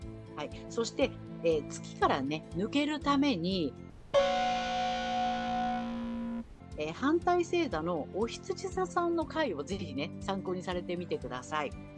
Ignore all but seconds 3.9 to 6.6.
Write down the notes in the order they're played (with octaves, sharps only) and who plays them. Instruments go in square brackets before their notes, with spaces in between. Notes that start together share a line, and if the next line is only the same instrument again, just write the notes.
[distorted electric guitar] A#3 C5 [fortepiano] C#5 [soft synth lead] F#5